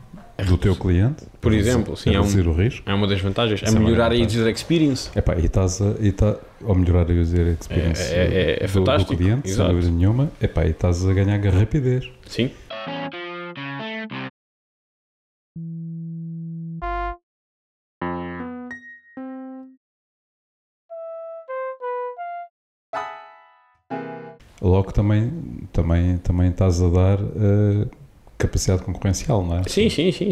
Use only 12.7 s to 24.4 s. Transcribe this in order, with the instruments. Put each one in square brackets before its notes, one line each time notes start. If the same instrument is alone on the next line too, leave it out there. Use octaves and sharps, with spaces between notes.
[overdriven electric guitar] C#5 E5
E2 C#4
F3
C#3
A3
C2 C3
[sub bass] E3
[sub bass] G1 [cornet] F4
[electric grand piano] F2
B3
A#6
C4
[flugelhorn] E5
C5
B4
F5
[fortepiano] E5 F#5 G#5 A5 B5 D#6
C3 E3 A#3 G#4